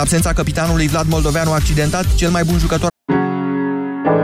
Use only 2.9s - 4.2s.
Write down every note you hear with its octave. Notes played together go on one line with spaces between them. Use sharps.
C#3 F#3 C#4 F#4
A2 E3 G#3 D4